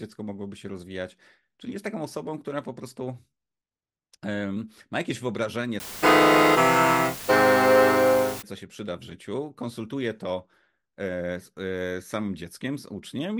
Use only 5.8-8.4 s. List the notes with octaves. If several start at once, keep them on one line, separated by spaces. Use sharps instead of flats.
D#3 F3 G#3 A3 B3 D#4
C3 E3 F3
G#2 C3 C4